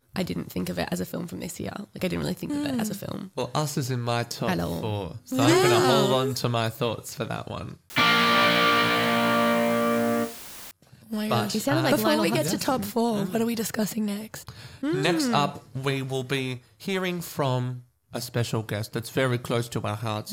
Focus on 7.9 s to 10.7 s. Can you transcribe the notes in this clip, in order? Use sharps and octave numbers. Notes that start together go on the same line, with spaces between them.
A#3 D4